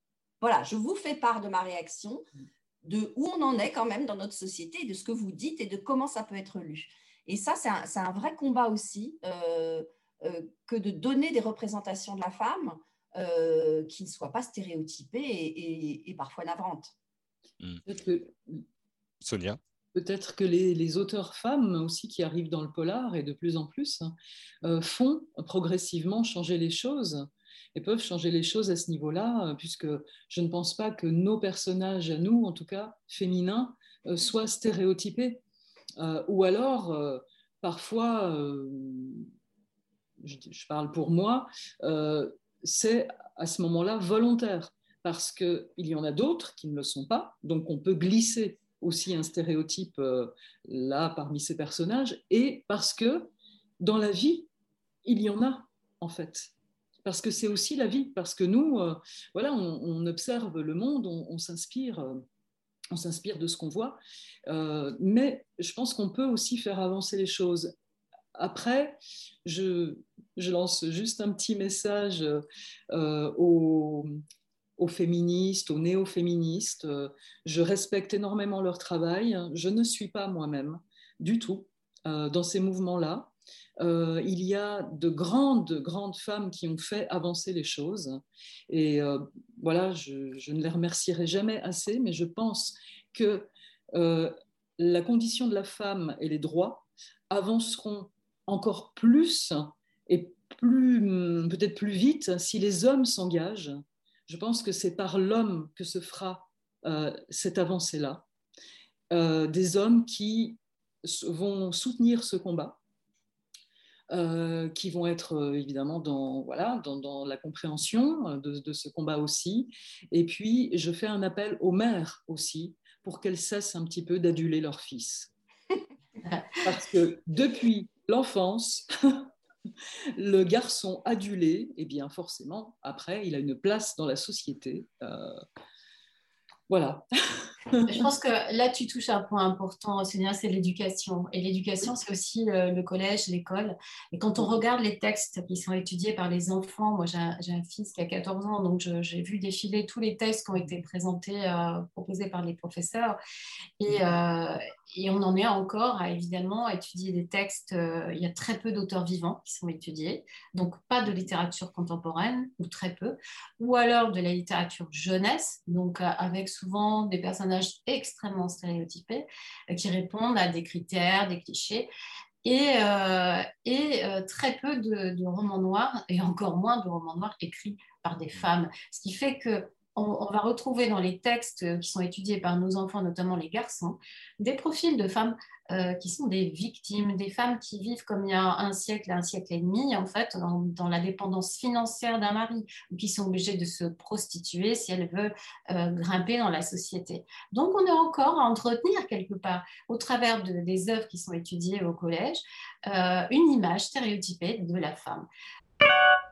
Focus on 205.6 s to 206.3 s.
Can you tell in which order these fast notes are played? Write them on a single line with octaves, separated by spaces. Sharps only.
D5 C#5 F#5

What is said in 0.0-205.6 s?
voilà, je vous fais part de ma réaction. de où on en est quand même dans notre société, de ce que vous dites et de comment ça peut être lu. Et ça, c'est un, vrai combat aussi euh, que de donner des représentations de la femme qui ne soient pas stéréotypées et, parfois navrantes. Hmm. Sonia Peut-être que les, les, auteurs femmes aussi qui arrivent dans le polar et de plus en plus hein, font progressivement changer les choses et peuvent changer les choses à ce niveau-là, puisque je ne pense pas que nos personnages, à nous en tout cas, féminins, soient stéréotypés. ou alors, parfois, je, parle pour moi, euh, c'est à ce moment-là volontaire, parce qu'il y en a d'autres qui ne le sont pas, donc on peut glisser aussi un stéréotype euh, là parmi ces personnages, et parce que dans la vie, il y en a en fait. Parce que c'est aussi la vie, parce que nous, euh, voilà, on, observe le monde, on, s'inspire on s'inspire de ce qu'on voit, mais je pense qu'on peut aussi faire avancer les choses. Après, je, lance juste un petit message euh, aux, féministes, aux néo-féministes. Je respecte énormément leur travail. Je ne suis pas moi-même du tout euh, dans ces mouvements-là. Euh, il y a de grandes, grandes femmes qui ont fait avancer les choses. Et voilà, je, ne les remercierai jamais assez, mais je pense que la condition de la femme et les droits avanceront encore plus et peut-être plus vite si les hommes s'engagent. Je pense que c'est par l'homme que se fera euh, cette avancée-là. Euh, des hommes qui vont soutenir ce combat, euh, qui vont être évidemment dans, voilà, dans, la compréhension de, de, ce combat aussi. Et puis, je fais un appel aux mères aussi pour qu'elles cessent un petit peu d'aduler leurs fils. Parce que depuis l'enfance, le garçon adulé, eh bien forcément, après, il a une place dans la société. Euh, voilà. Je pense que là, tu touches un point important, c'est l'éducation. Et l'éducation, c'est aussi le, collège, l'école. Et quand on regarde les textes qui sont étudiés par les enfants, moi j'ai un, fils qui a 14 ans, donc j'ai vu défiler tous les textes qui ont été présentés, euh, proposés par les professeurs. Et, euh, et, on en est encore à évidemment étudier des textes. Euh, il y a très peu d'auteurs vivants qui sont étudiés, donc pas de littérature contemporaine, ou très peu, ou alors de la littérature jeunesse, donc avec souvent des personnages extrêmement stéréotypés euh, qui répondent à des critères, des clichés. Et, euh, et euh, très peu de, de, romans noirs, et encore moins de romans noirs écrits par des femmes. Ce qui fait que on, va retrouver dans les textes qui sont étudiés par nos enfants, notamment les garçons, des profils de femmes euh, qui sont des victimes, des femmes qui vivent comme il y a un siècle, un siècle et demi, en fait, dans, la dépendance financière d'un mari, ou qui sont obligées de se prostituer si elles veulent euh, grimper dans la société. Donc, on est encore à entretenir quelque part, au travers des œuvres qui sont étudiées au collège, euh, une image stéréotypée de la femme